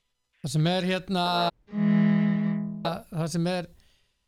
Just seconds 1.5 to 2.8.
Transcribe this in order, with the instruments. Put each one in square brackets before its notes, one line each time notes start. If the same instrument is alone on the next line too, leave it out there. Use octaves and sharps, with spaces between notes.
[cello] E3 G#3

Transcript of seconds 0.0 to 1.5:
það sem er hérna